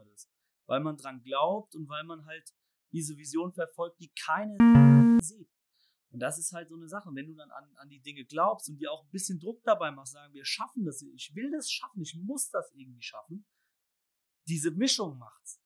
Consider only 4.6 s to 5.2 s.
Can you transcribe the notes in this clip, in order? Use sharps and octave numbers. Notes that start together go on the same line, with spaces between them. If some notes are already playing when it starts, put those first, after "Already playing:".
Already playing: A#3
C#3